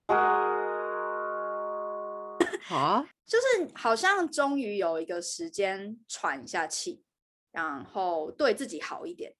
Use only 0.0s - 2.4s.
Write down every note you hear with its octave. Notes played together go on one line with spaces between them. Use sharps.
G#3 F#4 G#4 A#4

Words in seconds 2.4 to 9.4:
啊，就是好像终于有一个时间喘一下气，然后对自己好一点。